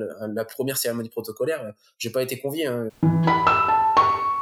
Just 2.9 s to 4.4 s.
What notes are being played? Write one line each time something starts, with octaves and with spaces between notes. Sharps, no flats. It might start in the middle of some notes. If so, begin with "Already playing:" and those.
E3
B5
E6
A5
C#6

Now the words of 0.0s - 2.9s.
la première cérémonie protocolaire. J'ai pas été convié, hein.